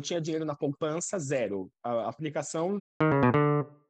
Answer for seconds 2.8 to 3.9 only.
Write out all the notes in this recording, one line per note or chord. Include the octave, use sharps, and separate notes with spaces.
D#3
C#3
B2
D3